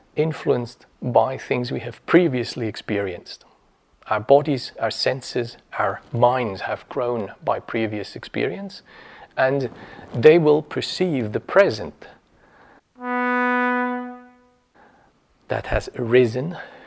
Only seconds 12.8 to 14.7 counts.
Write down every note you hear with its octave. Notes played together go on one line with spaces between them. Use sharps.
B3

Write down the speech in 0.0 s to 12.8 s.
influenced by things we have previously experienced. Our bodies, our senses, our minds have grown by previous experience, and they will perceive the present